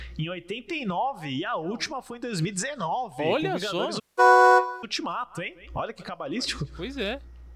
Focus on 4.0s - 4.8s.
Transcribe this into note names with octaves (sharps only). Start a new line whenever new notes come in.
F#4 B4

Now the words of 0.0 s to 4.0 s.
em 89 e a última foi em 2019. Olha com Vingadores só.